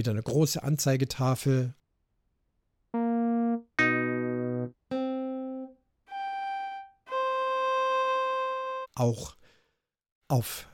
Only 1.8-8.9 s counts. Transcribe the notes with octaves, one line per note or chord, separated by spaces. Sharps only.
A#3
B2 D#4
C4
G5
C5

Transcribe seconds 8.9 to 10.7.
auch auf